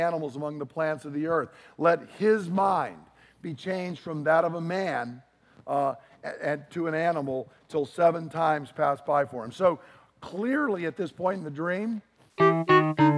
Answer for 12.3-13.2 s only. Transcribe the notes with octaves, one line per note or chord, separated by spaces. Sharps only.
E3 G4
D#3 F#4
D3 D#4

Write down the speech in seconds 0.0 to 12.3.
animals among the plants of the earth. Let his mind be changed from that of a man uh, and to an animal till seven times pass by for him. So clearly, at this point in the dream,